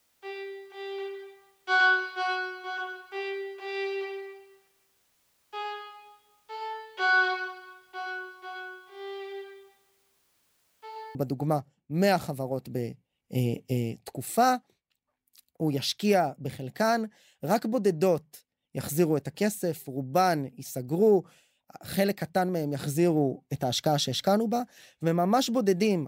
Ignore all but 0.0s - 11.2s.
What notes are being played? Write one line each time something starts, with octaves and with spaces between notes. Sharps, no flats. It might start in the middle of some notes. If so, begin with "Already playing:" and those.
G4
G4
F#4
F#4
F#4
G4
G4
G#4
A4
F#4
F#4
F#4
G4
A4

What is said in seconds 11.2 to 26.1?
בדוגמה 100 חברות בתקופה אה, הוא ישקיע בחלקן רק בודדות יחזירו את הכסף רובן ייסגרו חלק קטן מהם יחזירו את ההשקעה שהשקענו בה וממש בודדים